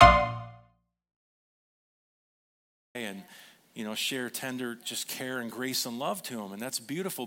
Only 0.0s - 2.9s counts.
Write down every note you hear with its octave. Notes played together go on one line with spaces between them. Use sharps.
A#1 D5 F5 F#5 C6 D#6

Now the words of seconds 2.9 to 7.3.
and you know share tender just care and grace and love to him. And that's beautiful